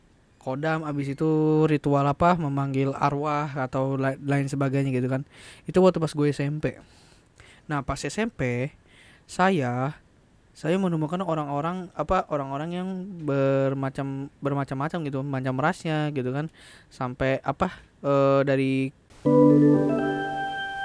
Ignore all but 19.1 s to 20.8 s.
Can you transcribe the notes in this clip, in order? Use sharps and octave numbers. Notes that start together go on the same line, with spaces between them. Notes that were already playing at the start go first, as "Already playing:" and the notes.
D3 B3 D4 B4
A4
A4
G4
E5
G5